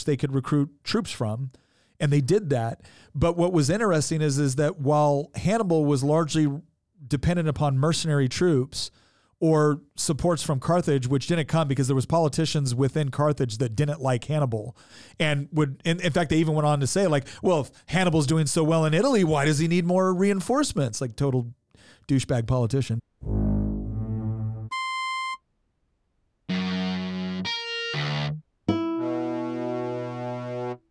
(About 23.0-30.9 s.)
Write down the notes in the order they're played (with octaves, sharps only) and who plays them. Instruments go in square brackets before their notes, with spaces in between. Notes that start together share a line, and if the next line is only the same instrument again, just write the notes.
[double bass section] G#1
A2
[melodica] C6
[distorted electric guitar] F#2
A#4
D2
[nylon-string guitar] E4
[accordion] B2